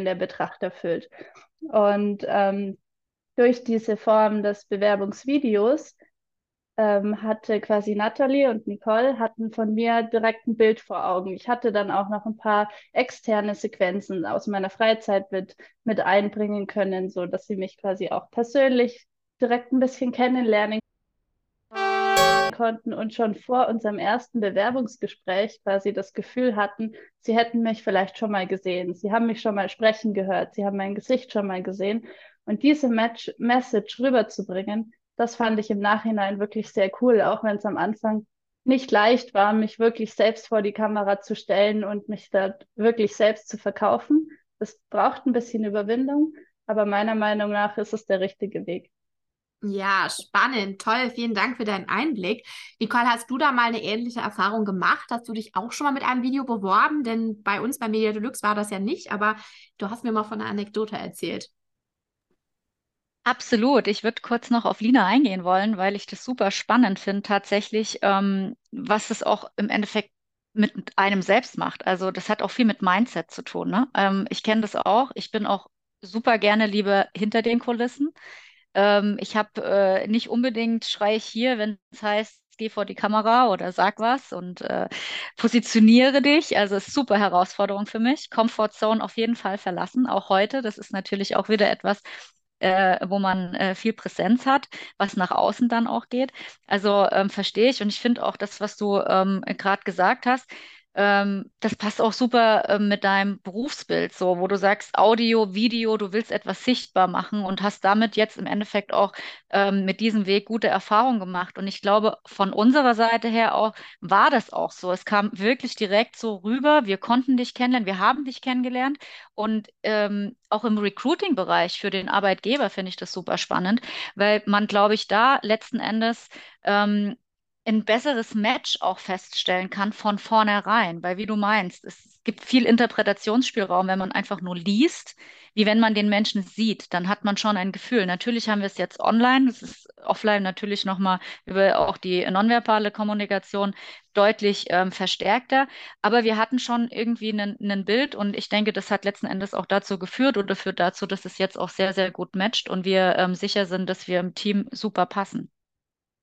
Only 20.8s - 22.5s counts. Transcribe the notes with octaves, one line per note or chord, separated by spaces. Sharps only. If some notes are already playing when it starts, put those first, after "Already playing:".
A3 G4
C#5